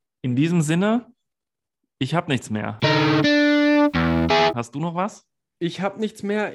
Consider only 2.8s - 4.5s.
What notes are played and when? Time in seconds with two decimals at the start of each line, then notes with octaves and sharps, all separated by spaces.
2.84 D3 D#4
3.24 D4
3.95 E2
4.30 E4 G#4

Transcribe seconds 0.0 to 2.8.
In diesem Sinne, ich habe nichts mehr.